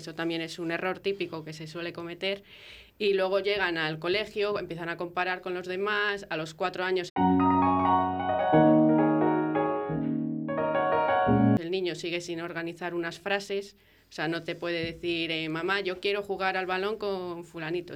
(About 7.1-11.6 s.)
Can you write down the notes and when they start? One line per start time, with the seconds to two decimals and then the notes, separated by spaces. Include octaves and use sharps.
7.16 F#2 F#3 C#4 F#5 A#5
7.40 A#5 D#6
7.50 A#5
7.62 G#5 C#6
7.79 C#6
7.85 F#5 A#5
8.20 F#5
8.29 D#5
8.39 C#5 F#5
8.52 D#3 A#3 D#4 C#5 F#5
8.89 A#4
8.98 G#4 C#5
9.21 F#4 A#4
9.55 G#4 C#5
9.89 D#3 A#3 C#4
10.48 C#5
10.57 A#4 D#5
10.75 C#5 F#5
10.92 A#4 D#5
11.08 C#5 F#5
11.26 A#2 G#3 C#4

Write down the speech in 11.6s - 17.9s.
el niño sigue sin organizar unas frases, o sea, no te puede decir, eh, mamá, yo quiero jugar al balón con fulanito,